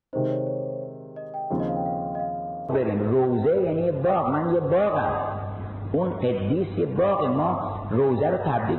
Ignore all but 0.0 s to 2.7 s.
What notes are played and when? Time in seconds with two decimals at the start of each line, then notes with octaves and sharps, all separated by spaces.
0.13 C3 D#3 G#3 D#4 C5
0.30 C#5
0.47 C#5
1.16 D#5
1.34 G5
1.50 D#2 C#3 F3 C4 F4
1.60 D#5
1.68 F5
1.76 G5
1.86 F5
2.15 D#5
2.19 F5